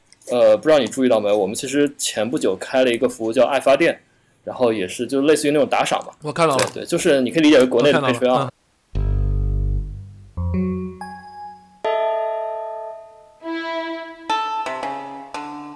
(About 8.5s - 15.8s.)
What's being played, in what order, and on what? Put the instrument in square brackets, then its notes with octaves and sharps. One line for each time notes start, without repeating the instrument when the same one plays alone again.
[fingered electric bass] G1
[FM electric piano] F2
F#3
G#5
[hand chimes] A4 D#5 E5 A5
[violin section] E4
[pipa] A4
C3
C#3
D3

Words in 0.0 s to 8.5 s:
呃，不知道你注意到没有，我们其实前不久开了一个服务叫爱发电。然后也是，就类似于那种打赏嘛。我看到了，对，就是你可以理解为国内的 Patreon。